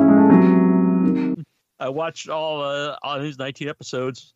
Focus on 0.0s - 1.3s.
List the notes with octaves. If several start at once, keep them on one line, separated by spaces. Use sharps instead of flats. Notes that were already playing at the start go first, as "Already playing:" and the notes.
Already playing: A2 F3 C#4 E4 G#4
G#3
A3
C3 E3 F#3
C3 D#3